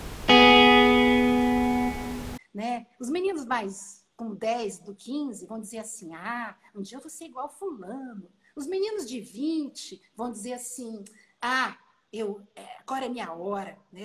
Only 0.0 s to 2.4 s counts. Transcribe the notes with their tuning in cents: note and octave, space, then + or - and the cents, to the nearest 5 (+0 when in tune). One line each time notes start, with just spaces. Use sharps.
B3 +0 G#4 +0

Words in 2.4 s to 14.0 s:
né? Os meninos mais com 10 do 15 vão dizer assim: ah, um dia eu vou ser igual fulano. Os meninos de 20 vão dizer assim: ah, eu, é, agora é minha hora, né?